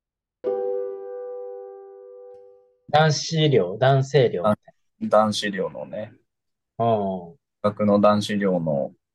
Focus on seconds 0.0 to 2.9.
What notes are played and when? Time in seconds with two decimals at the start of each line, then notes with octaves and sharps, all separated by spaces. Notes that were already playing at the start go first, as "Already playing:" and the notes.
0.44 G4 B4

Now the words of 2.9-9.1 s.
男子寮、男性寮みたい男子寮のね、な。うん。学の男子寮の